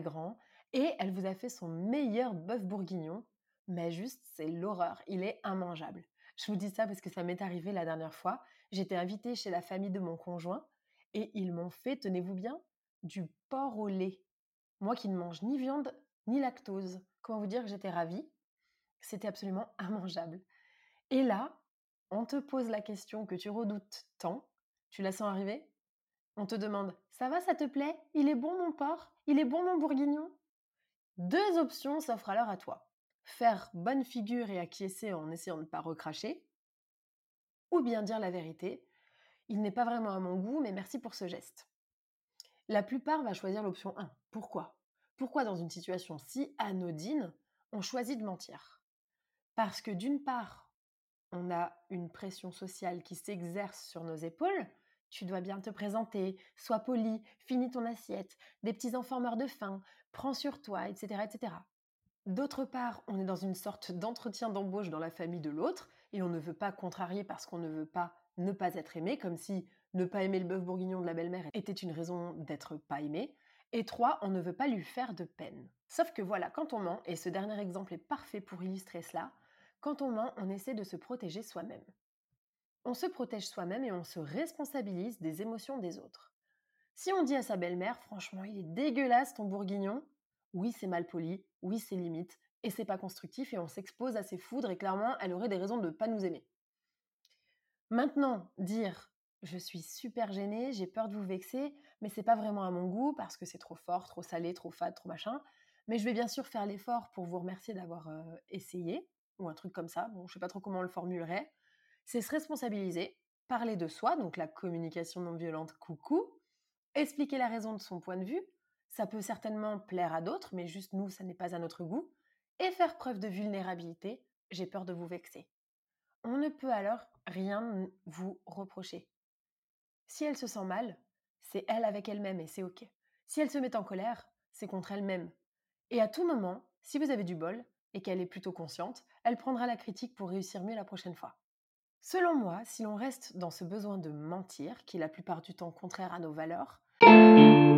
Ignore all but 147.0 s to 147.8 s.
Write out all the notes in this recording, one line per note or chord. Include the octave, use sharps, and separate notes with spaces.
A#4
A3 F4 A4
D3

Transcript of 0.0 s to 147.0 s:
grands et elle vous a fait son meilleur bœuf bourguignon, mais juste c'est l'horreur, il est immangeable. Je vous dis ça parce que ça m'est arrivé la dernière fois, j'étais invitée chez la famille de mon conjoint et ils m'ont fait, tenez-vous bien, du porc au lait. Moi qui ne mange ni viande ni lactose. Comment vous dire que j'étais ravie? C'était absolument immangeable. Et là, on te pose la question que tu redoutes tant, tu la sens arriver? On te demande Ça va, ça te plaît? Il est bon mon porc? Il est bon mon bourguignon Deux options s'offrent alors à toi. Faire bonne figure et acquiescer en essayant de ne pas recracher, ou bien dire la vérité Il n'est pas vraiment à mon goût, mais merci pour ce geste. La plupart va choisir l'option 1. Pourquoi? Pourquoi dans une situation si anodine, on choisit de mentir? Parce que d'une part, on a une pression sociale qui s'exerce sur nos épaules. Tu dois bien te présenter, sois poli, finis ton assiette, des petits enfants meurent de faim, prends sur toi, etc. etc. D'autre part, on est dans une sorte d'entretien d'embauche dans la famille de l'autre et on ne veut pas contrarier parce qu'on ne veut pas ne pas être aimé, comme si ne pas aimer le bœuf bourguignon de la belle-mère était une raison d'être pas aimé. Et trois, on ne veut pas lui faire de peine. Sauf que voilà, quand on ment, et ce dernier exemple est parfait pour illustrer cela, quand on ment, on essaie de se protéger soi-même. On se protège soi-même et on se responsabilise des émotions des autres. Si on dit à sa belle-mère, franchement, il est dégueulasse ton bourguignon, oui, c'est mal poli, oui, c'est limite, et c'est pas constructif, et on s'expose à ses foudres, et clairement, elle aurait des raisons de ne pas nous aimer. Maintenant, dire je suis super gênée, j'ai peur de vous vexer, mais c'est pas vraiment à mon goût parce que c'est trop fort, trop salé, trop fade, trop machin. Mais je vais bien sûr faire l'effort pour vous remercier d'avoir euh, essayé, ou un truc comme ça. Bon, je sais pas trop comment on le formulerait. C'est se responsabiliser, parler de soi, donc la communication non violente, coucou, expliquer la raison de son point de vue. Ça peut certainement plaire à d'autres, mais juste nous, ça n'est pas à notre goût. Et faire preuve de vulnérabilité, j'ai peur de vous vexer. On ne peut alors rien vous reprocher. Si elle se sent mal, c'est elle avec elle-même et c'est OK. Si elle se met en colère, c'est contre elle-même. Et à tout moment, si vous avez du bol et qu'elle est plutôt consciente, elle prendra la critique pour réussir mieux la prochaine fois. Selon moi, si l'on reste dans ce besoin de mentir, qui est la plupart du temps contraire à nos valeurs,